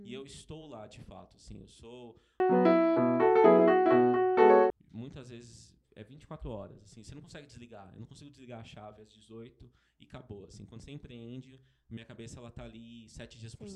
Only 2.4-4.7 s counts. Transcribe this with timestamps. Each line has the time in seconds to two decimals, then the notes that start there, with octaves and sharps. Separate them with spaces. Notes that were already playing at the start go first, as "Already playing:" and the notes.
Already playing: F#4
2.49 F#3 B3
2.65 E4
2.96 B2 E4
3.20 F#4 A4
3.35 A4
3.44 F#3 B3 E4 G#4
3.58 E4
3.68 F#4
3.86 E4
3.91 B2 F#4
4.14 F#4
4.37 G#3 B3 F#4 A4
4.49 C#5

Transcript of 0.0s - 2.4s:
e eu estou lá de fato, assim, eu sou